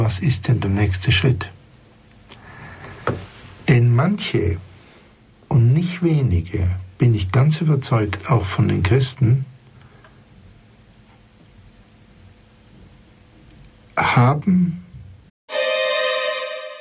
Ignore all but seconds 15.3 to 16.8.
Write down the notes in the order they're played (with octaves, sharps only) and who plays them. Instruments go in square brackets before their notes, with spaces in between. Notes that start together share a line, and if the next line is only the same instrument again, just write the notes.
[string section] C5 D5 D#5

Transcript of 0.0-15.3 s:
was ist denn der nächste Schritt. Denn manche und nicht wenige, bin ich ganz überzeugt, auch von den Christen, haben